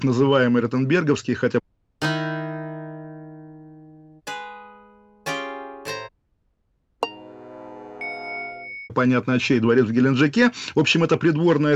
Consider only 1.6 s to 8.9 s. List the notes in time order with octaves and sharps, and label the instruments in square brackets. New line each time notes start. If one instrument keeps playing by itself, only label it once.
[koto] D#3 D#4 E4
G#3 G#4 B4
C#4 F4 G4 G#4 G5
A2 E4 C5 A#5
[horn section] G#2 B2 [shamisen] A#5
[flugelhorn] F5 [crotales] C#7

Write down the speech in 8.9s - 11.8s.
понятно, чей дворец в Геленджике. В общем, это придворная